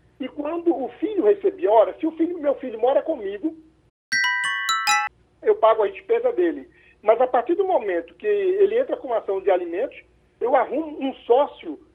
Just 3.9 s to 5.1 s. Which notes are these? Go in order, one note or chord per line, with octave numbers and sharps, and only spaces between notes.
G6 A#6 B6
B5
C#6 A6 F#7
E6
G#5 E6 A6 B6 C7 E7